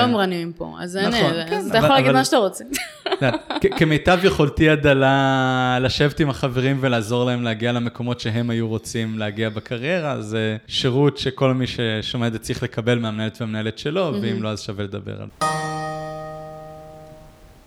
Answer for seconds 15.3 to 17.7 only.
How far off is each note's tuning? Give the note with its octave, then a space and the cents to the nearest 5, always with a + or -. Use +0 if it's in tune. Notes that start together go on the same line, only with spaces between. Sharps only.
D#3 +0 D#5 +0